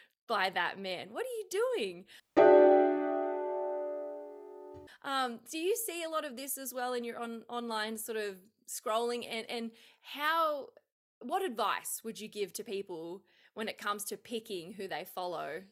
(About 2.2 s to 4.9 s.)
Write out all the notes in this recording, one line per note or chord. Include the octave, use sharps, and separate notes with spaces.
D4 F#4 G#4 D5 E5 G5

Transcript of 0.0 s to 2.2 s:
by that man. What are you doing?